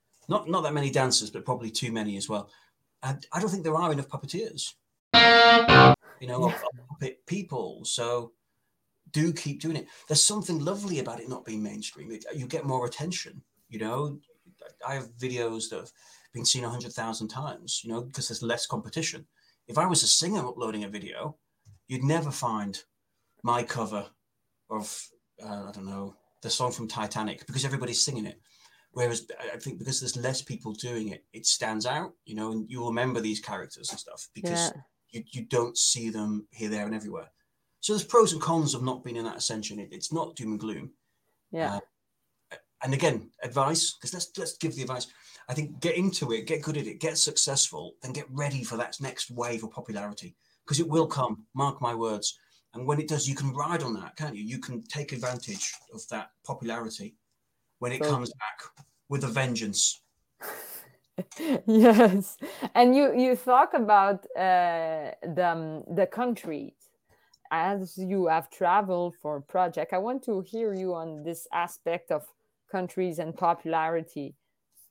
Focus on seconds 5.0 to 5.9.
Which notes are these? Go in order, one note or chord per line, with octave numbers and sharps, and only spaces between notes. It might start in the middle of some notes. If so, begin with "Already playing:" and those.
A#3
C2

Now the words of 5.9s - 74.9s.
you know, yeah. puppet people. So do keep doing it. There's something lovely about it not being mainstream. It, you get more attention. You know, I have videos that have been seen a hundred thousand times. You know, because there's less competition if I was a singer uploading a video, you'd never find my cover of uh, I don't know the song from Titanic because everybody's singing it. Whereas I think because there's less people doing it, it stands out, you know, and you remember these characters and stuff because yeah. you, you don't see them here, there, and everywhere. So there's pros and cons of not being in that ascension. It, it's not doom and gloom. Yeah. Uh, and again, advice because let's let's give the advice. I think get into it, get good at it, get successful, then get ready for that next wave of popularity because it will come. Mark my words. And when it does, you can ride on that, can't you? You can take advantage of that popularity when it comes back with a vengeance. yes, and you you talk about uh, the um, the countries as you have traveled for a project. I want to hear you on this aspect of countries and popularity.